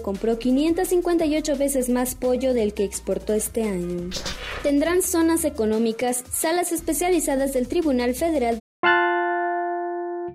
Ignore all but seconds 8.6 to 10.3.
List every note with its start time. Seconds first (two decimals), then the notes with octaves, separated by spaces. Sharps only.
8.83 F4 F5 A5 F#6 A6